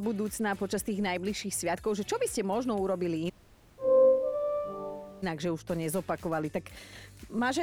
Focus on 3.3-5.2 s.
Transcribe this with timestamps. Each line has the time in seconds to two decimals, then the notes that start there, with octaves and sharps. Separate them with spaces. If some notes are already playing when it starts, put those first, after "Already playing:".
3.79 B2 B3 D4 C5
4.21 D5
4.63 D3 G3 D4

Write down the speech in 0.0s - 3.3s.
budúcna počas tých najbližších sviatkov, že čo by ste možno urobili